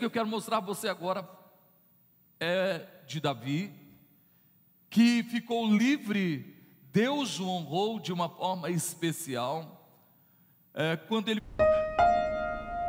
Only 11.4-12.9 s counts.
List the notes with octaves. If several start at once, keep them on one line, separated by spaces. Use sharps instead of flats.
D#5
F5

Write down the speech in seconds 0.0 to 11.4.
que eu quero mostrar a você agora é de Davi, que ficou livre, Deus o honrou de uma forma especial, é, quando ele